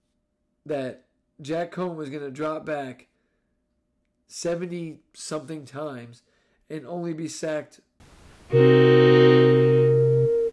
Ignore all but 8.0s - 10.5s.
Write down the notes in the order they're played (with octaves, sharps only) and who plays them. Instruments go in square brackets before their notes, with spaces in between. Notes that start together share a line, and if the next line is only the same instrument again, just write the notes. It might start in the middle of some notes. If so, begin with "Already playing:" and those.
[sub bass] C3 [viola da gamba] C4 D#4 F#4 [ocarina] A#4